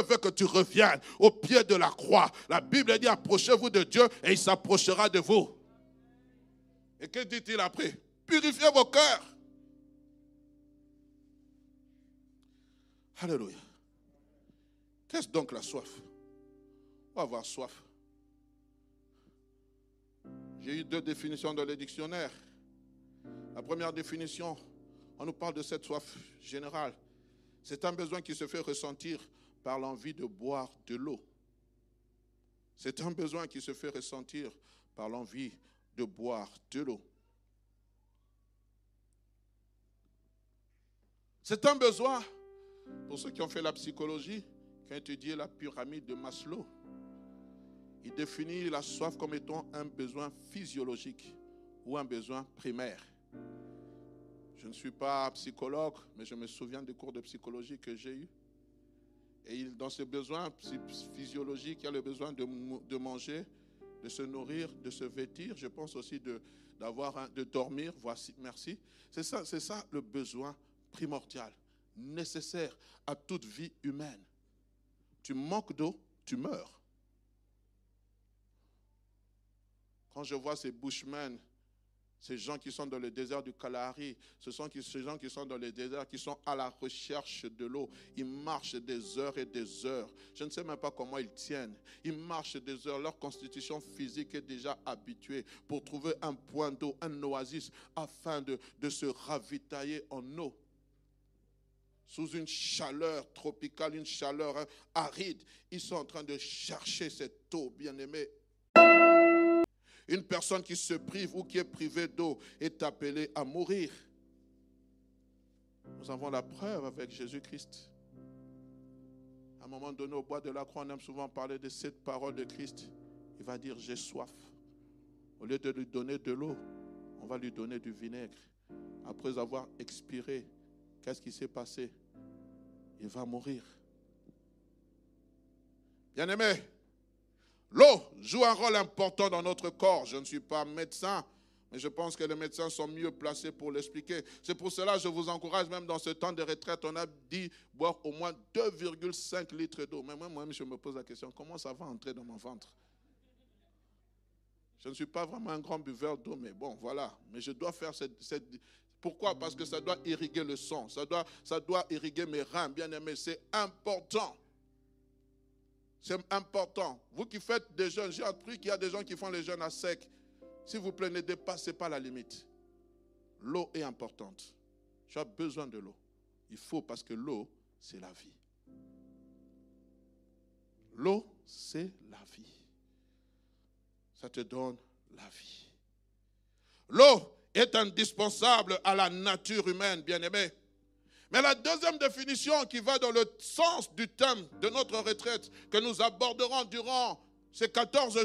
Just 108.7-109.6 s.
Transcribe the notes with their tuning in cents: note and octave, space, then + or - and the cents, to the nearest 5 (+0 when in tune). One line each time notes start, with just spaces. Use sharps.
E4 +45 E5 +25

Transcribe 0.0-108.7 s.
veut que tu reviennes au pied de la croix. La Bible dit, approchez-vous de Dieu et il s'approchera de vous. Et que dit-il après? Purifiez vos cœurs. Alléluia. Qu'est-ce donc la soif? Va avoir soif. J'ai eu deux définitions dans le dictionnaire. La première définition, on nous parle de cette soif générale. C'est un besoin qui se fait ressentir par l'envie de boire de l'eau. C'est un besoin qui se fait ressentir par l'envie de boire de l'eau. C'est un besoin, pour ceux qui ont fait la psychologie, qui ont étudié la pyramide de Maslow, il définit la soif comme étant un besoin physiologique ou un besoin primaire. Je ne suis pas psychologue, mais je me souviens des cours de psychologie que j'ai eus. Et dans ce besoin physiologique, il y a le besoin de, manger, de se nourrir, de se vêtir. Je pense aussi de, de dormir. Voici, merci. C'est ça, c'est ça le besoin primordial, nécessaire à toute vie humaine. Tu manques d'eau, tu meurs. Quand je vois ces bushmen, ces gens qui sont dans le désert du Kalahari, ce sont ces gens qui sont dans le désert, qui sont à la recherche de l'eau. Ils marchent des heures et des heures. Je ne sais même pas comment ils tiennent. Ils marchent des heures. Leur constitution physique est déjà habituée pour trouver un point d'eau, un oasis, afin de, de se ravitailler en eau. Sous une chaleur tropicale, une chaleur hein, aride. Ils sont en train de chercher cette eau, bien-aimée.